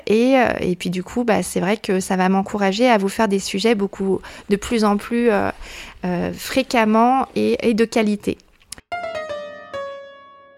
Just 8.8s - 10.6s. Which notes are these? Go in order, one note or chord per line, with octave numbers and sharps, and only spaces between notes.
F5
E5
D#5
D5
C#5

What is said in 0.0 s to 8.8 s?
Et, puis du coup, bah, c'est vrai que ça va m'encourager à vous faire des sujets beaucoup de plus en plus fréquemment et de qualité.